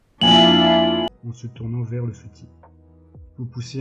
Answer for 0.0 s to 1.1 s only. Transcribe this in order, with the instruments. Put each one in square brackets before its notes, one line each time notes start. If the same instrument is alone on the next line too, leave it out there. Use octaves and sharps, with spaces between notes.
[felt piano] F2 A#3 G#5 [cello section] D4 E4 F4 [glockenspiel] F#7